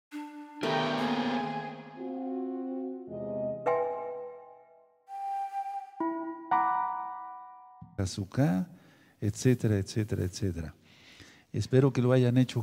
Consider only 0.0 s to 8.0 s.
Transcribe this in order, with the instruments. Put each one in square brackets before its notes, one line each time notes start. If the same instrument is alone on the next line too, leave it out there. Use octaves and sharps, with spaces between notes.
[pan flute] D4
[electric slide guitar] D#3 B3 A#4 [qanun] A3 [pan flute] G4 [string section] B4 G5 A#5
[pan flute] A#3 [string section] C4 G#4
[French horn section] C4 F4 F#4
E2 C3 G#3 D#5
[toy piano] B4 D#5 E5 G5 G#5 C6
[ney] G5
[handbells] E4
[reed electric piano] F#5 A#5 B5 D6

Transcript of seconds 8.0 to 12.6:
azúcar, etcétera, etcétera, etcétera. Espero que lo hayan hecho